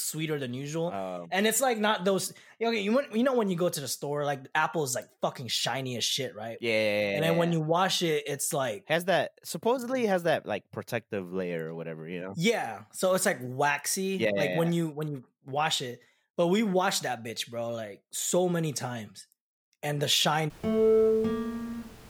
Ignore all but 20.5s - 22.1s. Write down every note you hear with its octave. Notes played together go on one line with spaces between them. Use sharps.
A3
A#3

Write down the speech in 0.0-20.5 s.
sweeter than usual. Um, And it's like not those. Okay, you want- you know when you go to the store, like apple is like fucking shiny as shit, right? yeah, And then when you wash it, it's like has that supposedly has that like protective layer or whatever, you know? yeah. So it's like waxy, Yeah, like yeah, when you when you wash it. But we washed that bitch, bro, like so many times, and the shine